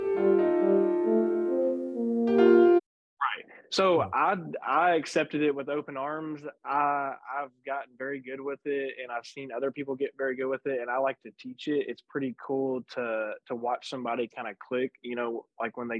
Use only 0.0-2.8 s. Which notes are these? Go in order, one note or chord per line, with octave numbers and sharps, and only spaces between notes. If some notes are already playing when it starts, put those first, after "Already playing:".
Already playing: G4 A4
G3 F4
D#4
G3
A3
C4
A#3
G4
F4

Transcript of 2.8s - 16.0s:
sure. So I I accepted it with open arms. I I've gotten very good with it, and I've seen other people get very good with it, and I like to teach it. It's pretty cool to to watch somebody kind of click, you know, like when they